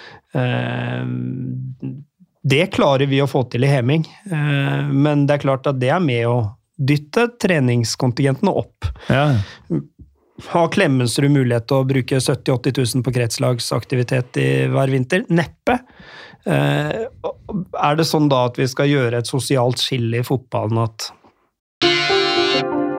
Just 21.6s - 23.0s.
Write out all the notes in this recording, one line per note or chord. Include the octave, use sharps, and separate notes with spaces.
D3 F4
G4
F4
C4
D4